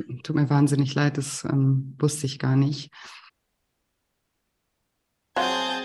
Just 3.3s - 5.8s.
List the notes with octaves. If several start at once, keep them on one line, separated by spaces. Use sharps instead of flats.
F#3 C4 F4 G#4 A5 G6 G#6